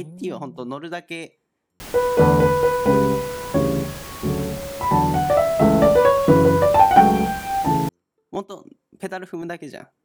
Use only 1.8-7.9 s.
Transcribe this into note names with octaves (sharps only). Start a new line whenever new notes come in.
B4
E2 D3 A3 B4
B4
B4
C#2 C#3 G3 B4
D2 C#3 E3 G3 C#5
D2 C#3 F#3 A3
B5
E2 D3 F#3 A5
F#5
D5
E5
C#2 C#3 E3 A3 E5
D5
B4
C#5
F#2 C#3 E3 B4
B4
D5
A5
G5
F#5
C#2 C#3 F#3 A3 G5
C#3 E3 A3 A5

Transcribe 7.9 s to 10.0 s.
本当ペダル踏むだけじゃん。